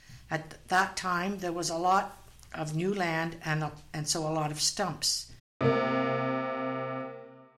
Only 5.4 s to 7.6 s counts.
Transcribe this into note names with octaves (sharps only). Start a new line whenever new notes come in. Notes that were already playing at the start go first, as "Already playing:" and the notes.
C3 A#3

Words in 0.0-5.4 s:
At that time, there was a lot of new land and, and so a lot of stumps.